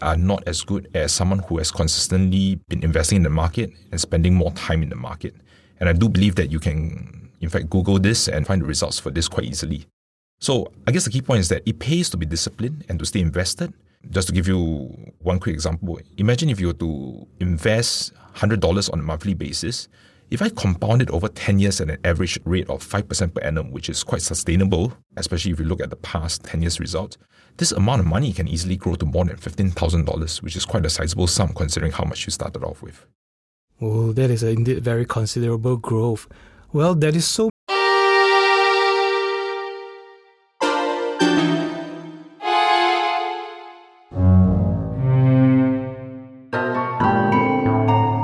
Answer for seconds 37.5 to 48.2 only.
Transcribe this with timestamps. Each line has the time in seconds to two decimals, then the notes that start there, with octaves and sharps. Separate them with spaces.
37.69 G4 A#4
40.60 D4 F4 A#4 C5 A5 B5
41.19 F3 D4 F#4 G5 A5 G6
41.37 E3 D#4 E4
42.44 F4 G#4 A4 F#5
44.14 F#2
44.49 A1
44.95 C3
46.53 B2 C5 D#5 E5 A5 F6
46.74 A5 C#6
47.00 G1 A#2 G#3 G4 G#5 B5
47.32 D3 C4 B5 C#7
47.66 A2
47.88 D4 F#5 A#5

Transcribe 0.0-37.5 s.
are not as good as someone who has consistently been investing in the market and spending more time in the market. And I do believe that you can, in fact, Google this and find the results for this quite easily. So I guess the key point is that it pays to be disciplined and to stay invested. Just to give you one quick example, imagine if you were to invest $100 on a monthly basis, if I compound it over 10 years at an average rate of 5% per annum, which is quite sustainable, especially if you look at the past 10 years results, this amount of money can easily grow to more than $15,000, which is quite a sizable sum considering how much you started off with. Oh, that is indeed very considerable growth. Well, there is so